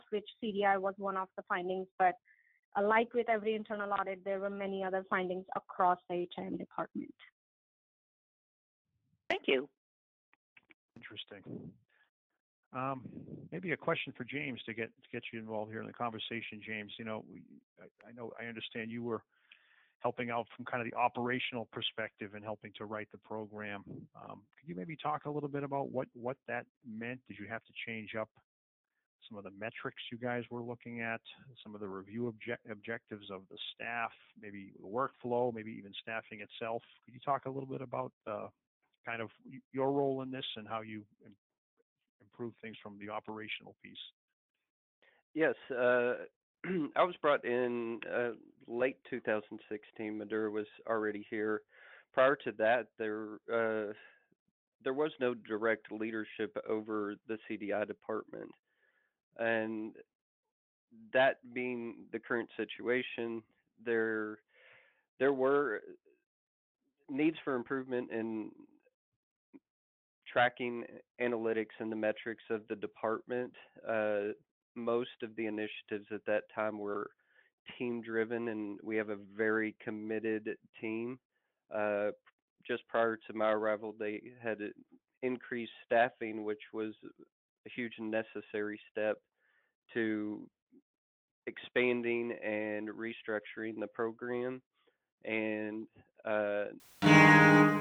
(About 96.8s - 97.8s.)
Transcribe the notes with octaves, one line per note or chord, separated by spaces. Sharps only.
G2 D#3 G#3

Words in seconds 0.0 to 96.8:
which CDI was one of the findings. But like with every internal audit, there were many other findings across the HIM department. Thank you. Interesting. Um, maybe a question for James to get to get you involved here in the conversation, James. You know, we, I, I know I understand you were helping out from kind of the operational perspective and helping to write the program. Um, could you maybe talk a little bit about what what that meant? Did you have to change up some of the metrics you guys were looking at, some of the review object- objectives of the staff, maybe the workflow, maybe even staffing itself? Could you talk a little bit about uh, kind of your role in this and how you improve things from the operational piece? Yes, uh, I was brought in uh, late 2016. Madhura was already here. Prior to that, there uh, there was no direct leadership over the CDI department, and that being the current situation, there there were needs for improvement in tracking analytics and the metrics of the department. Uh, most of the initiatives at that time were team driven, and we have a very committed team. Uh, just prior to my arrival, they had increased staffing, which was a huge and necessary step to expanding and restructuring the program. And uh,